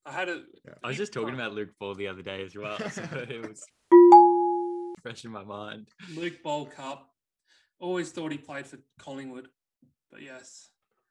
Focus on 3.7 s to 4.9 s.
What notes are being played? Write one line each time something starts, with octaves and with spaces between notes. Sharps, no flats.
F4
G#5